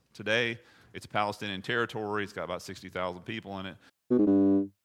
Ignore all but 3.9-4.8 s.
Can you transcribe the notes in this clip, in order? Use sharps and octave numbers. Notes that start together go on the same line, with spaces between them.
B2
G#2
G2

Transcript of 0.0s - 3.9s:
Today, it's Palestinian territory. It's got about 60,000 people in it.